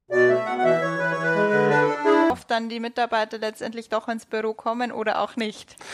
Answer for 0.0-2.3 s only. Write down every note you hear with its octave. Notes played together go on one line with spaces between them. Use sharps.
B2 D5
A3 E5
B2 F#5
F#5
E3 E5
E3 C#5
E3 B4
C#5
E3
B4
G#3
D3
D4 B4
A4
D4
E4 G#4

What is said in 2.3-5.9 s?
oft dann die Mitarbeiter letztendlich doch ins Büro kommen oder auch nicht.